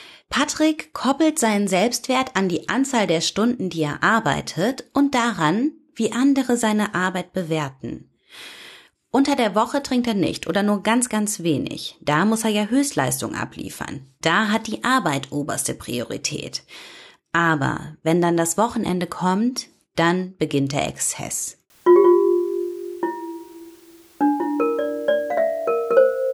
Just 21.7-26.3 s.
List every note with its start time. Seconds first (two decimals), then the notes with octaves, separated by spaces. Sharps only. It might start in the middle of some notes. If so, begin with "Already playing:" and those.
21.86 F4
21.96 G4
22.04 F4
23.03 E4
24.21 D4
24.40 E4
24.60 A#4
24.79 D5
25.08 D5
25.30 F5
25.37 E5
25.67 A#4
25.91 A#4
25.97 C5